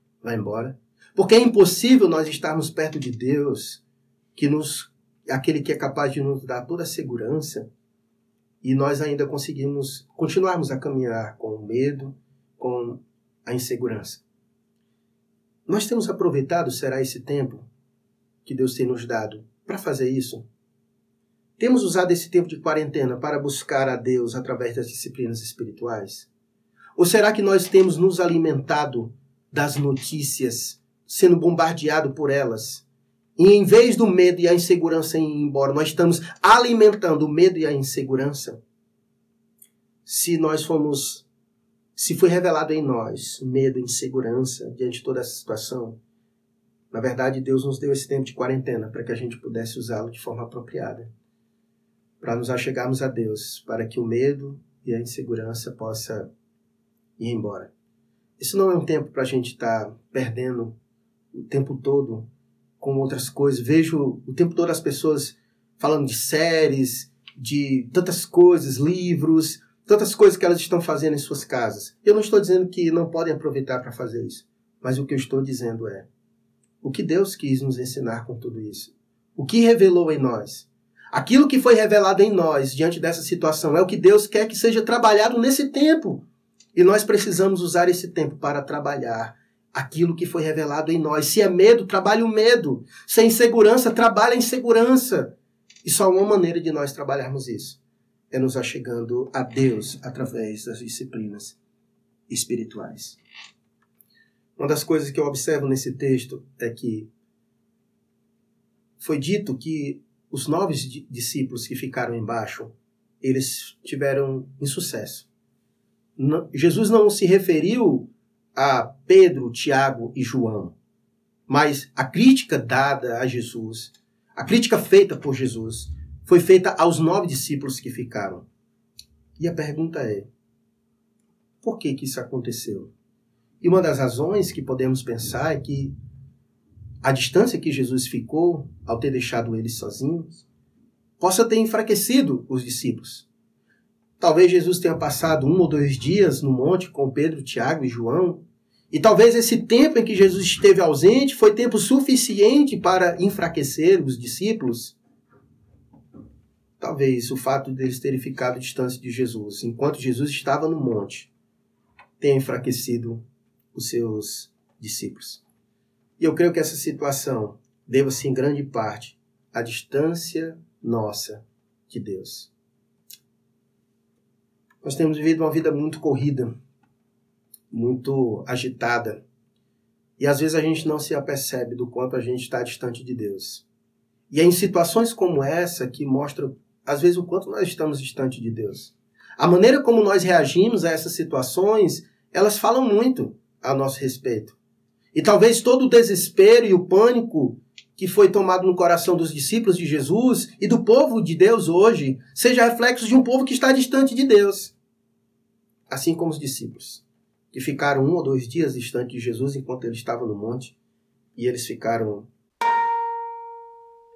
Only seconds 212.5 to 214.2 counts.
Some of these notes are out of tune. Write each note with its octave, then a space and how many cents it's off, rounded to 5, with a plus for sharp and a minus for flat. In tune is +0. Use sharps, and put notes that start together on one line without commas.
A#4 -5